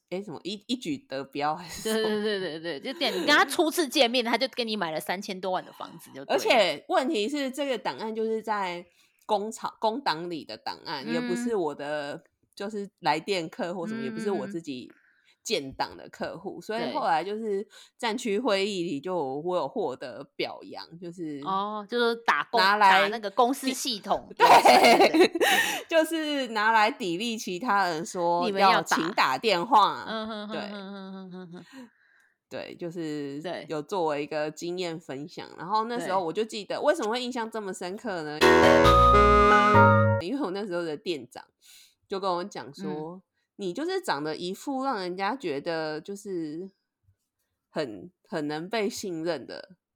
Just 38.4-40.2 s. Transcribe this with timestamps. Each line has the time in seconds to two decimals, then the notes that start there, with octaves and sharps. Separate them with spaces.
38.41 E2 F#4
38.63 B2 B3 C#5 D#5
38.84 A#1 D#6
39.14 G#3
39.51 G#4 F#6
39.74 G#2 A#4 C#5 A#5